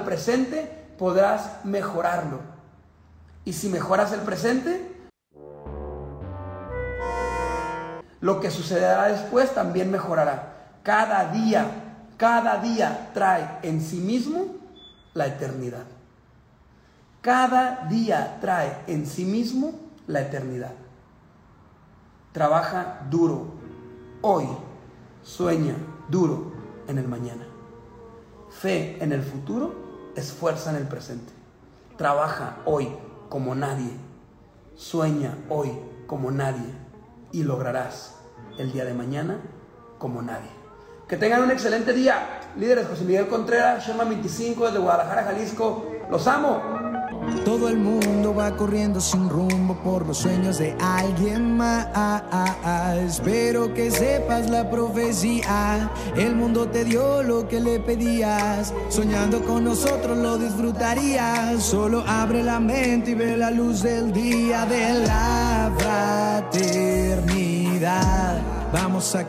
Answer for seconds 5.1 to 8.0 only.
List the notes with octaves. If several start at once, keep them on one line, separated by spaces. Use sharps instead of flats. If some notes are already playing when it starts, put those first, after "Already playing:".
D2
C#2
F#2 C4 D4
B1 B4
D#2 D3 G3 F4 A#4
E3 F#3